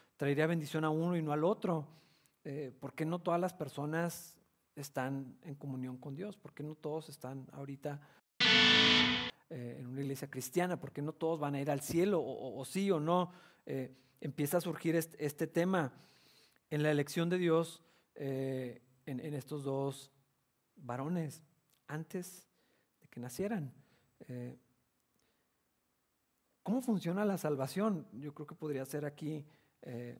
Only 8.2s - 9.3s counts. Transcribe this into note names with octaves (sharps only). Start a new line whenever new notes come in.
B3 A4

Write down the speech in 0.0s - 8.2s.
traería bendición a uno y no al otro. Eh, porque no todas las personas están en comunión con Dios? porque no todos están ahorita